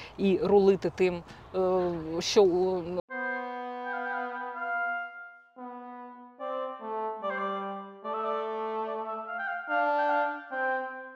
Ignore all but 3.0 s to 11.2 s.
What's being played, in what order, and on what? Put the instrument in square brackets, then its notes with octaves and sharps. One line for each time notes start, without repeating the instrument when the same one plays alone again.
[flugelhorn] B3 [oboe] C5
[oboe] G5
F5
G5
F5
G5
F5
[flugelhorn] B3
[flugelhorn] C4 [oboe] D5
[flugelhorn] A3
[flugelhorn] G3 [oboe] D5
[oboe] C5
D5
[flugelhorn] A3 [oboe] D5
[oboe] E5
D5
D5
E5
F5
G5
F5
[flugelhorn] D4 [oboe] F5
[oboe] G5
F5
[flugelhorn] C4 [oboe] G5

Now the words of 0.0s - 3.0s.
і рулити тим, е, що